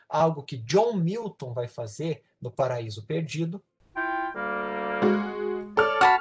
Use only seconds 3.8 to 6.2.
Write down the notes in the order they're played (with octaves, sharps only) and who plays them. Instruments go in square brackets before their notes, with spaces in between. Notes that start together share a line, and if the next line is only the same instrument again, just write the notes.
[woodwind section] E4 F4 G5
D2 G3 A#3
[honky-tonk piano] G#3 F#4
[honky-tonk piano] A4 F6 [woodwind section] C#5 D5
[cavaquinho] F#4 A5 B5 [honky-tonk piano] F6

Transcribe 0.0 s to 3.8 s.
algo que John Milton vai fazer no Paraíso Perdido.